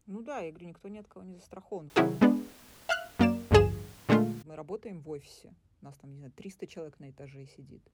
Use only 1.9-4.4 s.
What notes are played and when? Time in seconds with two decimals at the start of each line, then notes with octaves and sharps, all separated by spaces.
1.96 C3 D#3 F#3 E4 F#4 G#4
2.21 G#3 B3 D4
2.89 E5 F5 F6 F#6
3.19 F#2 A#3 D5 E7
3.51 A1 D2 G2 F3 G#4 E7
4.09 A#2 D3 G#3 A3 F4